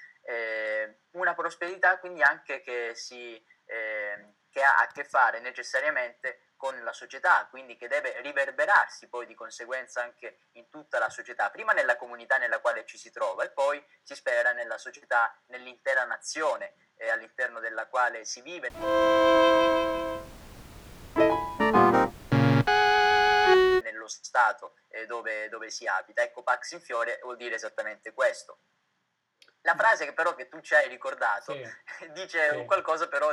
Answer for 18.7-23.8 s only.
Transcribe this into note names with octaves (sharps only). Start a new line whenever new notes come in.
E4 C5
E4 A4 D#5
G#5 B5
A3 D5 A#5
A#2 G3 B3 F4 G#5
C4 D#4 A#4
A#2 C#3
G#4 F#5
F#4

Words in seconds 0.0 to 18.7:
Eh, una prosperità quindi anche che, si, eh, che ha a che fare necessariamente con la società, quindi che deve riverberarsi poi di conseguenza anche in tutta la società, prima nella comunità nella quale ci si trova e poi si spera nella società, nell'intera nazione eh, all'interno della quale si vive,